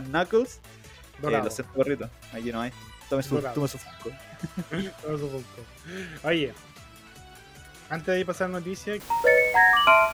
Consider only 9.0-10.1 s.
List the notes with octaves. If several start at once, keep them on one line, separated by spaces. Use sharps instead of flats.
A#5
B4 C#5 D#5 A6 C#7
C#7
F#5 A#5 G#6 A#6
D6 F#7
E5 A5 C6 F6 D7 D#7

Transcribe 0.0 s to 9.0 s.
and Knuckles. Eh, lo siento, gorrito. Aquí no hay. Tome su, tome su Funko. Todo su Funko. Oye, antes de ir a pasar noticia,